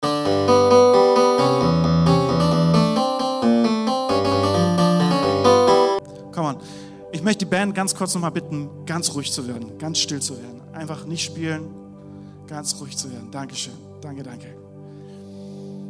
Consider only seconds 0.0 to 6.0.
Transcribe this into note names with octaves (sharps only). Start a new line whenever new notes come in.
D3 D4
G2
B3
B3
G3
B3
C3 C#4
E2
E2
C3 C#4
E2
D4
E2
A3 D4
C4
C4
A#2
A3
C4
G2 C#4
C#4
G2
D4
F3
F3 D4
D3
C#4
G2
B3 F4
G3 E4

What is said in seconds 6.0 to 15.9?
Komm on. Ich möchte die Band ganz kurz nochmal bitten, ganz ruhig zu werden, ganz still zu werden. Einfach nicht spielen, ganz ruhig zu werden. Dankeschön. Danke, danke.